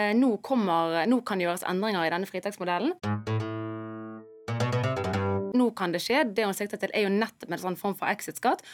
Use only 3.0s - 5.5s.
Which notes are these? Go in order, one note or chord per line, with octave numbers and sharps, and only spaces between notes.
G#2
A2
A2
A#2
B2
B2
C3
G2
F#2
G2